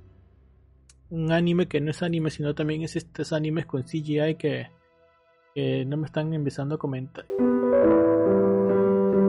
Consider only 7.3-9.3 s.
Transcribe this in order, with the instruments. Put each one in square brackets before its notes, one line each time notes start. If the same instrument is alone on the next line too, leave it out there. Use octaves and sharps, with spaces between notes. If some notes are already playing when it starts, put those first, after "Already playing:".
Already playing: [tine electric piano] G4 B4
[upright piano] B3
[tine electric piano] B4
C#5
[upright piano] A2 [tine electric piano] B4 D5
[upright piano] G3
G3
G3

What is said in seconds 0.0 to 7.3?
Un anime que no es anime, sino también es estos animes con CGI que, que no me están empezando a comentar.